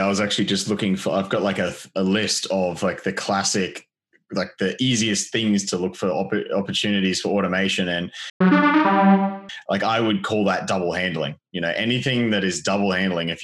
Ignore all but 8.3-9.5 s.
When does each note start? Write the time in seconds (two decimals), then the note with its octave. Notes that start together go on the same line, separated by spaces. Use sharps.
8.40 F#3
8.51 D4
8.63 D4
8.74 D#4
8.85 G3